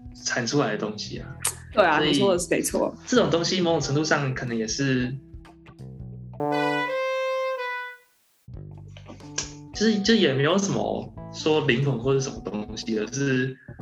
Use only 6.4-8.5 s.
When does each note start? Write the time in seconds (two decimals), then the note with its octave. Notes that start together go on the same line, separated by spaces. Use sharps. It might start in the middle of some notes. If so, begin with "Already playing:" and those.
Already playing: D3
6.52 B4
6.87 C5
7.57 B4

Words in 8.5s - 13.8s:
就是就也没有什么说灵魂或者什么东西，就是